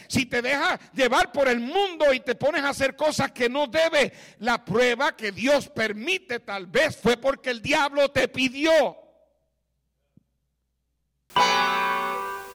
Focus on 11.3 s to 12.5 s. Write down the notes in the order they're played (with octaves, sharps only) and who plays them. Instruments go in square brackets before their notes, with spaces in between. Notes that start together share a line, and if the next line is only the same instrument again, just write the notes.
[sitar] F#3 A3 B3 [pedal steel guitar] G4 B4 [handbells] G#5 B5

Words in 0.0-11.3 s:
si te dejas llevar por el mundo y te pones a hacer cosas que no debes. La prueba que Dios permite tal vez fue porque el diablo te pidió.